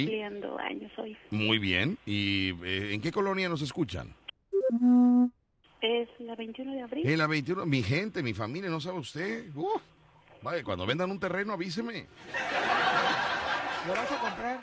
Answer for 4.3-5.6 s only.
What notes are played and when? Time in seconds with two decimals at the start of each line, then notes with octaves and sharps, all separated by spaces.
4.53 G4
4.62 C5
4.71 A#3
4.80 B3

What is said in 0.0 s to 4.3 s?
Cumpliendo años hoy. Muy bien. ¿Y eh, en qué colonia nos escuchan?